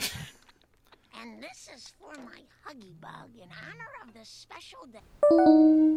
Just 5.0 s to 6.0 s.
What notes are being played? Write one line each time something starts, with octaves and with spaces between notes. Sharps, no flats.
D5
E4
F#5
D#4